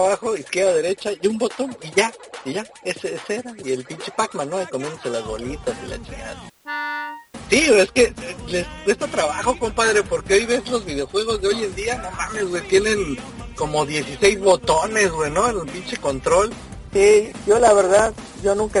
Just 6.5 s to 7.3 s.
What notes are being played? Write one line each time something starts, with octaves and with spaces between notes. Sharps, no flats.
D4 A#5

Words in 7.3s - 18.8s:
Sí, es que les cuesta trabajo, compadre, porque hoy ves los videojuegos de hoy en día, no mames, güey, tienen como 16 botones, güey, ¿no? El pinche control. Sí, yo la verdad, yo nunca